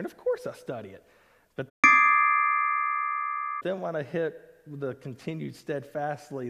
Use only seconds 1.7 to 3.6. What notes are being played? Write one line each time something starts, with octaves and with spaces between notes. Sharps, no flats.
D6 D#6 G#6 A6 C7 D7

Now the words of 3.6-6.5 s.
then when I hit the continued steadfastly,